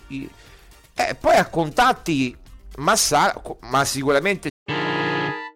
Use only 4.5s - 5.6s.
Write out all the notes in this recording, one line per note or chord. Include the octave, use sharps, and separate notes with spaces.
D3 F3 D#4 G#4 A#4 A5 B5